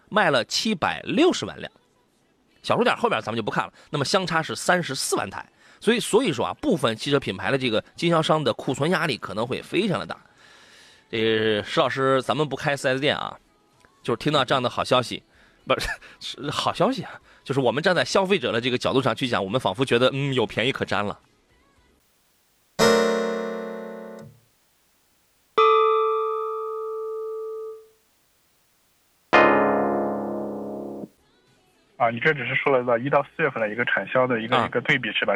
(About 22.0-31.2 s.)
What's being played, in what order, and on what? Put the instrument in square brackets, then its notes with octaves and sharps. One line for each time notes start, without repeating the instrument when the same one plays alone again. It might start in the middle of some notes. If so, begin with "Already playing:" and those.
[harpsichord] F#3 A3 C4 D4 A#4
[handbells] A4 D6 D#6
[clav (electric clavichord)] C#2 G#2 D3 F4 D#5